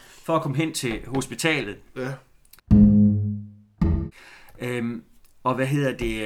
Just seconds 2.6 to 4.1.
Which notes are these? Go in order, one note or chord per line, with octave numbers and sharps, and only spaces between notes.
G#2
E2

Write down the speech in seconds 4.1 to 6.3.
Øhm, og hvad hedder det?